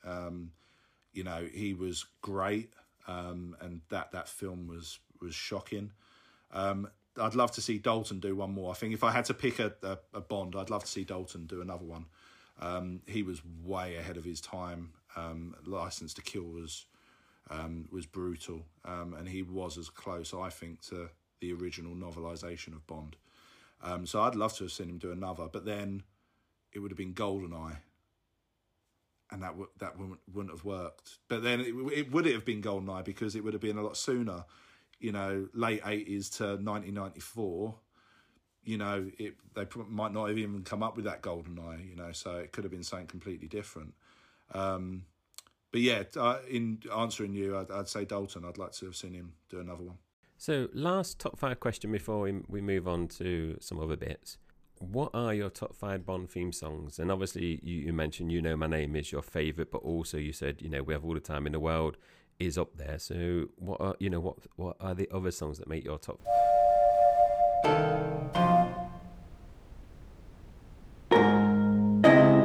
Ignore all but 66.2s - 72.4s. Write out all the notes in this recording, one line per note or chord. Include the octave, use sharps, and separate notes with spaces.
D5 F5
C2 D#3 A4
B1 F3 F5 C6
G#2 A#4
C#2 C3 E4 D#5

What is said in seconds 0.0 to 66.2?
Um, you know, he was great, um, and that that film was was shocking. Um, I'd love to see Dalton do one more. I think if I had to pick a, a, a Bond, I'd love to see Dalton do another one. Um, he was way ahead of his time. Um, License to Kill was um, was brutal, um, and he was as close, I think, to the original novelisation of Bond. Um, so I'd love to have seen him do another, but then it would have been Goldeneye, and that w- that wouldn't, wouldn't have worked. But then it, it would it have been Goldeneye because it would have been a lot sooner, you know, late eighties to nineteen ninety four. You know, it they might not have even come up with that Goldeneye. You know, so it could have been something completely different. Um, but yeah, uh, in answering you, I'd, I'd, say Dalton. I'd like to have seen him do another one. So, last top five question before we, we move on to some other bits. What are your top five Bond theme songs? And obviously, you, you mentioned "You Know My Name" is your favourite, but also you said you know we have all the time in the world is up there. So, what are you know what what are the other songs that make your top